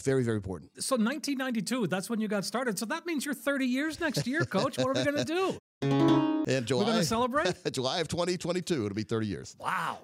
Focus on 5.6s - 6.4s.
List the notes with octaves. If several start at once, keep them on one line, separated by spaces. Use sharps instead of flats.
C#3
C#4
E4
D#4